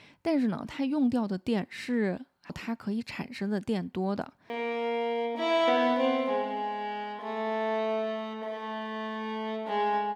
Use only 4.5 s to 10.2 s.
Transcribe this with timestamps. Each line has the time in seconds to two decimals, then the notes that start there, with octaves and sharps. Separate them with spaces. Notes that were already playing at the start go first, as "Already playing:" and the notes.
Already playing: A#3
5.37 E4
5.67 B3
5.98 C4
6.29 G#3
7.22 A3
8.44 A3
9.67 G#3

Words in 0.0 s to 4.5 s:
但是呢，它用掉的电是它可以产生的电多的，